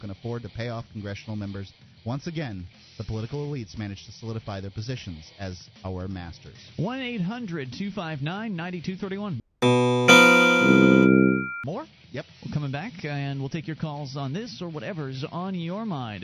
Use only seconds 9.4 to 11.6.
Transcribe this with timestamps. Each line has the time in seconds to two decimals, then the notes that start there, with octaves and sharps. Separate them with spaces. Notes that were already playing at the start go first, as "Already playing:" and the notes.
9.63 B2
10.08 F3 B3 D#4 F6 D7
10.62 C2